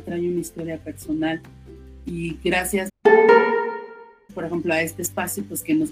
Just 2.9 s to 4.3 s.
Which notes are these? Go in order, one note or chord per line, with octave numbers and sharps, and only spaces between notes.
A4
A#4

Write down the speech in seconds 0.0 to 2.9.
trae una historia personal y gracias,